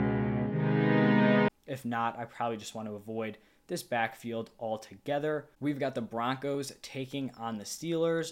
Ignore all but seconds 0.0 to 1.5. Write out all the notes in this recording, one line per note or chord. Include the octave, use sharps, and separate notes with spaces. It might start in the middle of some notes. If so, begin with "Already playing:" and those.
Already playing: C#2 B2 G#3
C3 D#3 G#3 B3 D#4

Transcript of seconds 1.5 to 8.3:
If not, I probably just want to avoid this backfield altogether. We've got the Broncos taking on the Steelers.